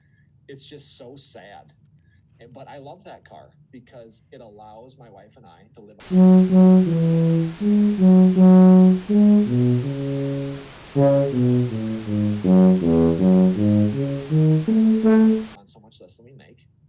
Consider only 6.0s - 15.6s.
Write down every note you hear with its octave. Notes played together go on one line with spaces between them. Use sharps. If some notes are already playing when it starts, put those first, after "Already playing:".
F#3
F#3
E3
G#3
F#3
F#3
G#3
B2
C#3
C#3
B2
A2
G#2
F#2
E2
F#2
G#2
C#3
D#3
A3
A3